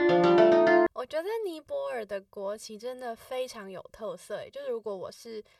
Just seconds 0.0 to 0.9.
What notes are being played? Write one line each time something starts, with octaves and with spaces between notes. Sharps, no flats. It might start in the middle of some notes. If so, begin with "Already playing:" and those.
Already playing: D4 F4
F3
G3
A3
D#4
F4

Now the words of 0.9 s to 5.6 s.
我觉得尼泊尔的国旗真的非常有特色，就是如果我是。